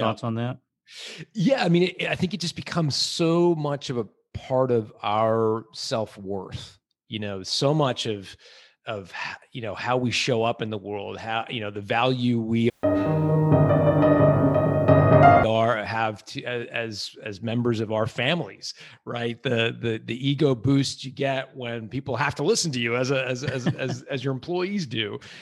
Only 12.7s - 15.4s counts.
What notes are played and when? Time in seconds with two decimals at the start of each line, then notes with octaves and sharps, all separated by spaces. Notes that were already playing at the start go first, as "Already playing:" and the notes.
12.83 G2 D#5
13.05 D#3
13.29 D#3
13.51 G1 D#5
13.69 D5
13.74 D#3
13.86 D5
13.97 G2
14.02 D#5
14.19 G1 D#5
14.43 G1
14.54 D#5
14.66 G1
14.88 G1 D#5
15.11 G1 D#5
15.23 F5